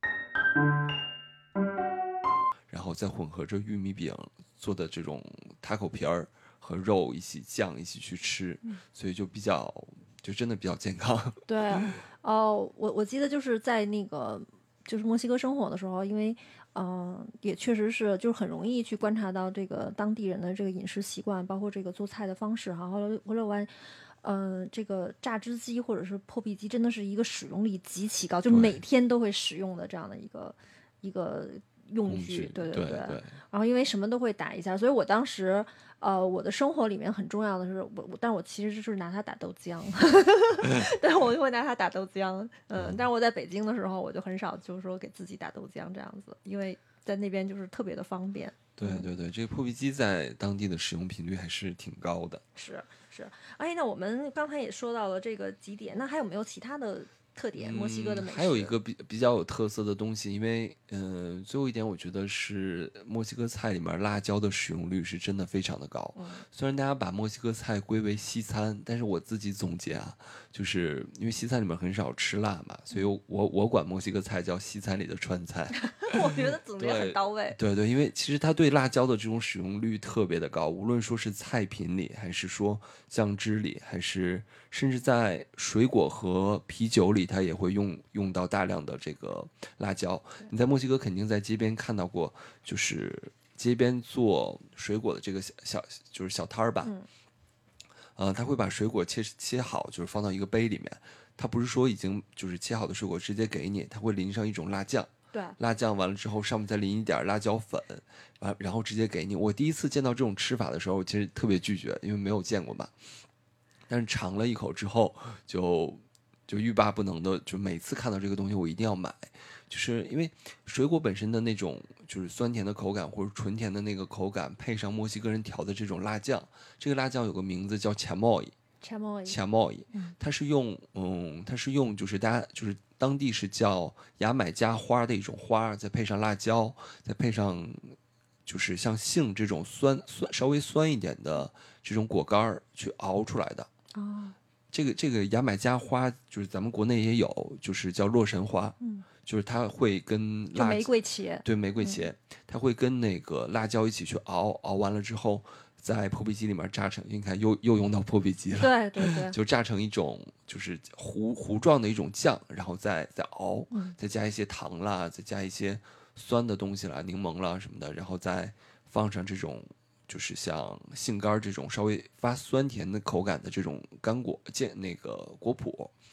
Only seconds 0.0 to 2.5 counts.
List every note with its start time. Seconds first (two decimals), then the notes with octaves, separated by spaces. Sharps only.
0.03 A#6
0.35 G6
0.55 D3
0.89 F7
1.55 G3
1.77 F#4
2.24 C6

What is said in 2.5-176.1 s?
然后再混合着玉米饼做的这种塔口皮儿和肉一起酱一起去吃，所以就比较就真的比较健康。对，哦，我我记得就是在那个就是墨西哥生活的时候，因为嗯、呃也确实是就是很容易去观察到这个当地人的这个饮食习惯，包括这个做菜的方式哈。后来回来完。嗯，这个榨汁机或者是破壁机真的是一个使用率极其高，就对每天都会使用的这样的一个一个用具对对对。然后因为什么都会打一下，所以我当时呃，我的生活里面很重要的是我我，但我其实就是拿它打豆浆，对，我就会拿它打豆浆，嗯，但是我在北京的时候，我就很少就是说给自己打豆浆这样子，因为在那边就是特别的方便，对对对，这个破壁机在当地的使用频率还是挺高的。是是。哎，那我们刚才也说到了这个几点，那还有没有其他的特点？墨西哥的美食、嗯还有一个比比较有特色的东西，因为嗯、呃最后一点我觉得是墨西哥菜里面辣椒的使用率是真的非常的高。嗯虽然大家把墨西哥菜归为西餐，但是我自己总结啊，就是因为西餐里面很少吃辣嘛，所以我我管墨西哥菜叫西餐里的川菜。我觉得总结很到位。对对，因为其实它对辣椒的这种使用率特别的高，无论说是菜品里，还是说酱汁里，还是甚至在水果和啤酒里，它也会用用到大量的这个辣椒。你在墨西哥肯定在街边看到过，就是街边做水果的这个小小就是小摊儿吧。嗯呃，他会把水果切切好，就是放到一个杯里面。他不是说已经就是切好的水果直接给你，他会淋上一种辣酱。对，辣酱完了之后，上面再淋一点辣椒粉，完然后直接给你。我第一次见到这种吃法的时候，其实特别拒绝，因为没有见过嘛。但是尝了一口之后，就就欲罢不能的，就每次看到这个东西，我一定要买。就是因为水果本身的那种就是酸甜的口感，或者纯甜的那个口感，配上墨西哥人调的这种辣酱，这个辣酱有个名字叫 chamoy。chamoy，卡莫伊，它是用嗯，它是用就是大家就是当地是叫牙买加花的一种花，再配上辣椒，再配上就是像杏这种酸酸稍微酸一点的这种果干儿去熬出来的。哦，这个这个牙买加花就是咱们国内也有，就是叫洛神花，嗯，就是它会跟辣就玫瑰茄，对玫瑰茄，它会跟那个辣椒一起去熬，熬完了之后。在破壁机里面榨成，你看又又用到破壁机了，对对对， 就榨成一种就是糊糊状的一种酱，然后再再熬，嗯再加一些糖啦，再加一些酸的东西啦，柠檬啦什么的，然后再放上这种就是像杏干这种稍微发酸甜的口感的这种干果见那个果脯，